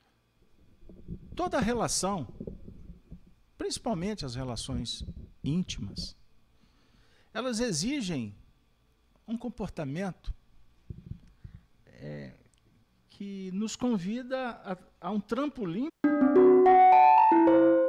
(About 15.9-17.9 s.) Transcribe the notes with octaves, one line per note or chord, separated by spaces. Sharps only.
D4
C4
F#4
F#5
A5
A#5
E4
C5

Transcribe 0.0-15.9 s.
Toda relação, principalmente as relações íntimas, elas exigem um comportamento é, que nos convida a, a um trampolim